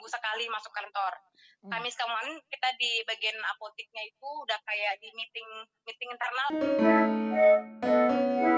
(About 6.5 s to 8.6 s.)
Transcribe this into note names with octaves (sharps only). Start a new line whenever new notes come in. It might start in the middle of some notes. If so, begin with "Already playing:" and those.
Already playing: D#4
C#4
A3 E4 A4 C#5 E5
A4 D#5 F#5
B3 A4 D#5 F#5
C#4
E4 G#4 B4 F#5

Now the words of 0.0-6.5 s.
sekali masuk kantor. Hmm. Kamis kemarin kita di bagian apoteknya itu udah kayak di meeting meeting internal